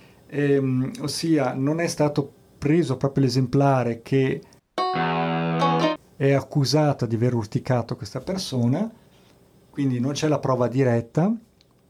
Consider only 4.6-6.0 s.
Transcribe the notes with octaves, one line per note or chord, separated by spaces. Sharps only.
F#4
E2
B3 C#4
D#4 F4 D5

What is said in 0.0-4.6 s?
ehm, ossia non è stato preso proprio l'esemplare che